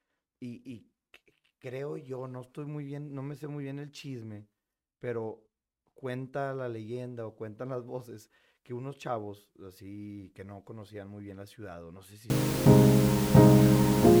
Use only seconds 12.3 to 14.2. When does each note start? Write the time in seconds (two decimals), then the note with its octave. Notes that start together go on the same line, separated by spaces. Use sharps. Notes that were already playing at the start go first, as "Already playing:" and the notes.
Already playing: C3 D#3 G#3 C4
12.66 C2 C3 G#3 D#4
13.34 C2 C3 G#3 D#4
14.03 A#2 F3 G#3 F4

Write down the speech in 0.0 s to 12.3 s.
Y, y creo yo, no estoy muy bien, no me sé muy bien el chisme, pero cuenta la leyenda o cuentan las voces que unos chavos así que no conocían muy bien la ciudad, o no sé si,